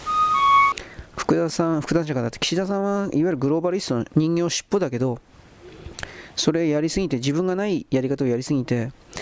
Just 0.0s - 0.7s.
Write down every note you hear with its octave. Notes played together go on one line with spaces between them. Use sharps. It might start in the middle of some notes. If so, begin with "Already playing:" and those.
D#6
C#6